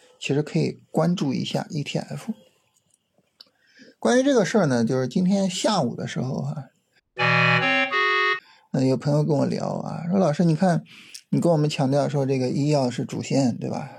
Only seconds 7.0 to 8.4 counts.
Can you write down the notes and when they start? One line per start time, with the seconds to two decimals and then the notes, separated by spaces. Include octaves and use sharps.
7.18 B2 E3 D5 G#5
7.61 C4 C#5
7.91 F#4 G#4